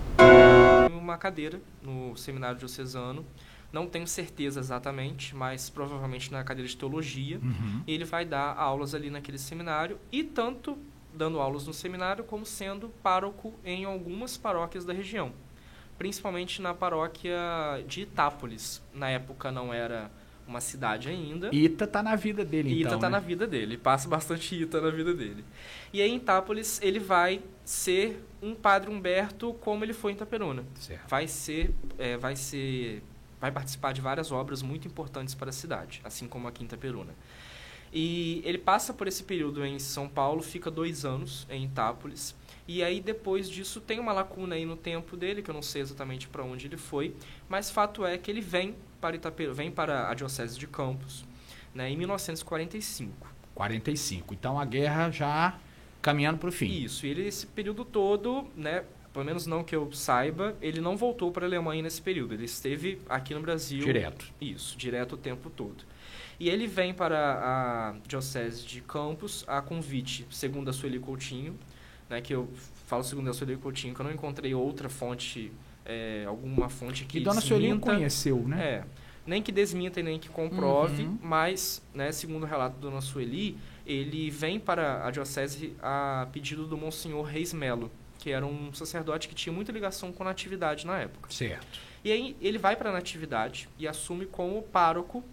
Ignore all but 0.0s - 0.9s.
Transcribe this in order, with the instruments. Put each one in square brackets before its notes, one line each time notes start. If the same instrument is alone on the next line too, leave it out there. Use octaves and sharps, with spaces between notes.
[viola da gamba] B2 C4 [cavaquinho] E4 C5 E5 [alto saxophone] F#4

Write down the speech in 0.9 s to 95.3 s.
uma cadeira no seminário diocesano. Não tenho certeza exatamente, mas provavelmente na cadeira de teologia. Uhum. E ele vai dar aulas ali naquele seminário e tanto dando aulas no seminário como sendo pároco em algumas paróquias da região, principalmente na paróquia de Itápolis. Na época não era uma cidade ainda. Ita tá na vida dele, E então. Ita tá né? na vida dele, passa bastante Ita na vida dele. E aí em Itápolis ele vai ser um padre Humberto como ele foi em Itaperuna Certo. vai ser, é, vai ser, vai participar de várias obras muito importantes para a cidade, assim como a Quinta Peruna. E ele passa por esse período em São Paulo, fica dois anos em Itápolis, e aí depois disso tem uma lacuna aí no tempo dele, que eu não sei exatamente para onde ele foi, mas fato é que ele vem para Itaperuna, vem para a diocese de Campos, né, em 1945. 45. Então a guerra já caminhando para o fim. Isso, e ele esse período todo, né, pelo menos não que eu saiba, ele não voltou para a Alemanha nesse período. Ele esteve aqui no Brasil. Direto. Isso, direto o tempo todo. E ele vem para a Diocese de Campos a convite, segundo a Sueli Coutinho, né, que eu falo segundo a Sueli Coutinho, que eu não encontrei outra fonte, é, alguma fonte que Que Dona Sueli conheceu, né? é. Nem que desminta e nem que comprove, Uhum. mas, né, segundo o relato do Dona Sueli, ele vem para a diocese a pedido do Monsenhor Reis Melo, que era um sacerdote que tinha muita ligação com a natividade na época. Certo. E aí ele vai para a Natividade e assume como pároco